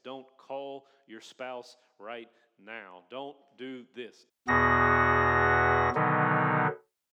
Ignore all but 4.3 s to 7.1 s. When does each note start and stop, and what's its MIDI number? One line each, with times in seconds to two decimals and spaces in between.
4.48 5.90 40
4.48 5.90 47
4.48 5.90 59
4.48 5.90 66
4.48 5.90 68
4.48 5.90 94
5.95 6.67 47
5.95 6.67 50
5.95 6.67 51
5.95 6.67 54
5.95 6.67 59
5.95 6.67 63